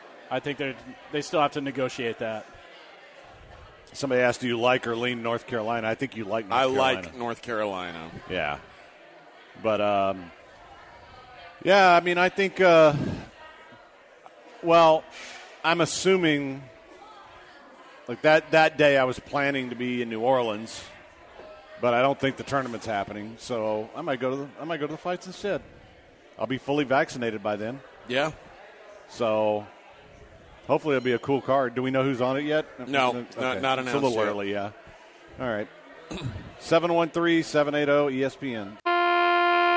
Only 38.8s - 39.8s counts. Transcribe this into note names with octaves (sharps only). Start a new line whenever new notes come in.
F4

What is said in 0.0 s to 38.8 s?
I think they they still have to negotiate that. Somebody asked, "Do you like or lean North Carolina?" I think you like. North I Carolina. like North Carolina. Yeah, but um, yeah. I mean, I think. Uh, well, I'm assuming. Like that that day, I was planning to be in New Orleans, but I don't think the tournament's happening. So I might go to the I might go to the fights instead. I'll be fully vaccinated by then. Yeah. So hopefully it'll be a cool card. Do we know who's on it yet? No, Okay. not- not It's a little yet. early, yeah. All right. 713-780 ESPN.